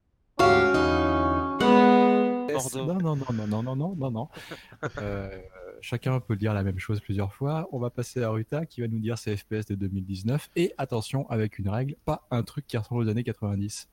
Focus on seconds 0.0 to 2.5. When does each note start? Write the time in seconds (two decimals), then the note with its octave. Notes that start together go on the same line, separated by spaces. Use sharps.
0.39 D2 G#2 C#4 F#4 G4 F5
0.74 E2 D3 D#4
1.60 G#3 B3 F#5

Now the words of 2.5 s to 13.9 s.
Mordo. Non, non, non, non, non, non, non, non, non. Euh, chacun peut dire la même chose plusieurs fois. On va passer à Ruta qui va nous dire ses FPS de 2019. Et attention, avec une règle, pas un truc qui ressemble aux années 90.